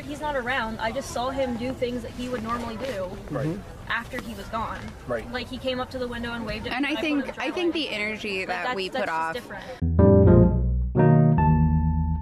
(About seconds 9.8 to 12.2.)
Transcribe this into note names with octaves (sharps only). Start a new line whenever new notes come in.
E2
F2 A2 G3 D4
B1 F#2 A#2 F3 G#3
B1
B2 D#3 F#3 A#3 D#4
G1 D#2 E3 A5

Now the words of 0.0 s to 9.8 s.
He's not around. I just saw him do things that he would normally do Right. after he was gone. Right. Like he came up to the window and waved at And. I think I think the energy Like, that that's- we that's put just off different.